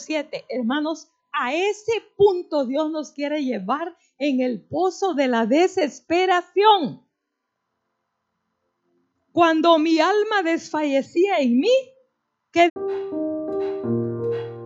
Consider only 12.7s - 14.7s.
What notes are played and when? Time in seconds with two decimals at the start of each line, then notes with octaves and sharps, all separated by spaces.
12.76 G4
13.12 D#4
13.48 G4
13.83 A#2
14.19 A#4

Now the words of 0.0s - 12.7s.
7, hermanos, a ese punto Dios nos quiere llevar en el pozo de la desesperación. Cuando mi alma desfallecía en mí, ¿qué